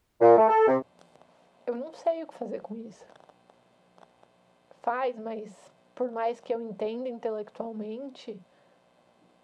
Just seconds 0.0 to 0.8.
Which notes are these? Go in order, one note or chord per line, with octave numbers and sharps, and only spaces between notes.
A#2
A3
A4
C3